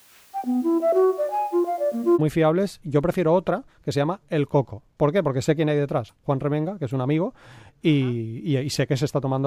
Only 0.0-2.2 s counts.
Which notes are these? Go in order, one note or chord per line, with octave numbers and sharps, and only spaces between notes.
G5
B3
E4
E5
F#4
D5
G#5
F4
F5
D5
A#3
F4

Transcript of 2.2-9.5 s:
muy fiables. Yo prefiero otra que se llama El Coco. ¿Por qué? Porque sé quién hay detrás. Juan Remenga, que es un amigo, y, y, y sé que se está tomando